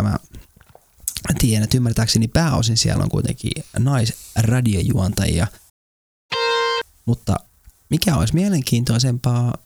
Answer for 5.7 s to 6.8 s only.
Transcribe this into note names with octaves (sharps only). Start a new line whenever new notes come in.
A#4 C5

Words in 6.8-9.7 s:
mutta mikä olisi mielenkiintoisempaa